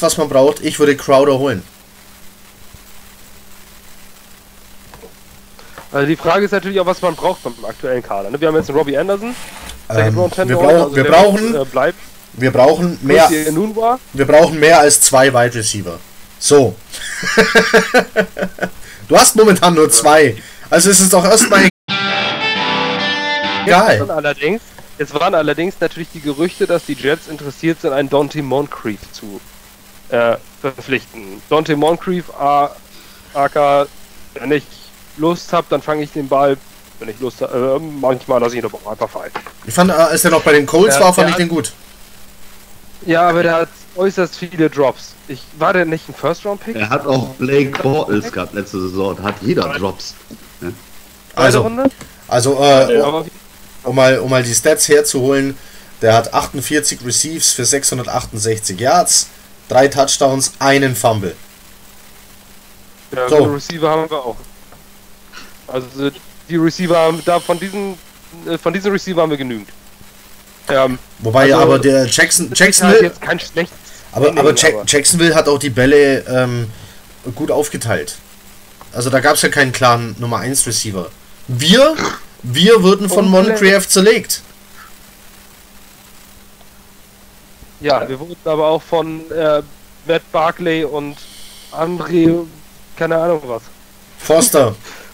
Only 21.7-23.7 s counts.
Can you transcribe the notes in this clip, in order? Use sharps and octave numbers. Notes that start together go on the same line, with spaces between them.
G3
D2 E4
A4
G2 E3
D4
G2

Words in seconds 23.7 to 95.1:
egal. waren allerdings, jetzt waren allerdings natürlich die Gerüchte, dass die Jets interessiert sind, einen Dante Moncrief zu äh, verpflichten. Dante Moncrief, A- AK, wenn ich Lust habe, dann fange ich den Ball. Wenn ich Lust habe, äh, manchmal lasse ich ihn aber auch einfach fallen. Ich fand, äh, als er noch bei den Colts Ja, war, fand ich den gut. Ja, aber der hat äußerst viele Drops. Ich war der nicht ein First-Round-Pick? Er hat auch Blake Bortles gehabt letzte Saison. Hat jeder Drops. Zweite Also, Runde? also äh, Aber um, mal, um mal die Stats herzuholen, der hat 48 Receives für 668 Yards, drei Touchdowns, einen Fumble. ja, so. Receiver haben wir auch. Also die Receiver haben da von diesen äh, von diesen Receiver haben wir genügend. Ähm, Wobei Also, aber der Jackson, halt Jacksonville, jetzt kein schlechtes aber, Training, aber Jack, Jacksonville hat auch die Bälle ähm, gut aufgeteilt. Also da gab es ja keinen klaren Nummer 1 Receiver. Wir, wir wurden von Moncrief zerlegt. Ja, wir wurden aber auch von äh, Matt Barkley und André, keine Ahnung was, Forster.